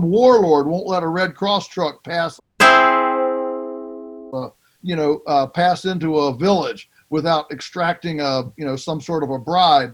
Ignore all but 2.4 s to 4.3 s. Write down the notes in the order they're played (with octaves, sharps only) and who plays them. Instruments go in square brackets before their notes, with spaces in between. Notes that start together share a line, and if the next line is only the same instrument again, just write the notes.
[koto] C4 E4 G#4 C5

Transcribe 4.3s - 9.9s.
a you know uh, pass into a village without extracting a you know some sort of a bribe